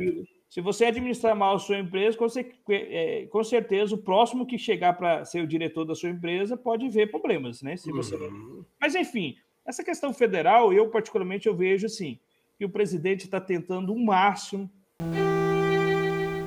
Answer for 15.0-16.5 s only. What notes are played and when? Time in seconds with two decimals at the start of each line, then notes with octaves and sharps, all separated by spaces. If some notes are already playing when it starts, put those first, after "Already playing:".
Already playing: E3
15.13 G4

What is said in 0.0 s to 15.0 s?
Aquilo. Se você administrar mal a sua empresa, com, é, com certeza o próximo que chegar para ser o diretor da sua empresa pode ver problemas, né? Se você uhum. Mas enfim, essa questão federal, eu particularmente eu vejo assim que o presidente está tentando o um máximo